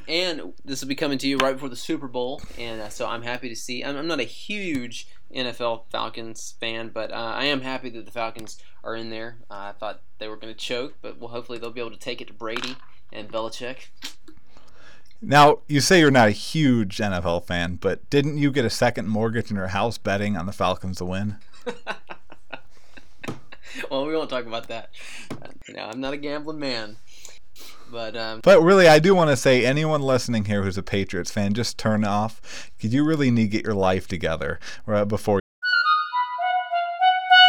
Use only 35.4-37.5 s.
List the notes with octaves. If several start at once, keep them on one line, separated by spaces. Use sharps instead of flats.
F#6
F6
D#6
B5
F5
F#5
F5
F#5
F#5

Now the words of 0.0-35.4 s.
And this will be coming to you right before the Super Bowl, and uh, so I'm happy to see. I'm, I'm, not a huge NFL Falcons fan, but uh, I am happy that the Falcons are in there. Uh, I thought they were going to choke, but well, hopefully they'll be able to take it to Brady and Belichick. Now, you say you're not a huge NFL fan, but didn't you get a second mortgage in your house betting on the Falcons to win? well, we won't talk about that. No, I'm not a gambling man. But um, but really, I do want to say, anyone listening here who's a Patriots fan, just turn off because you really need to get your life together right before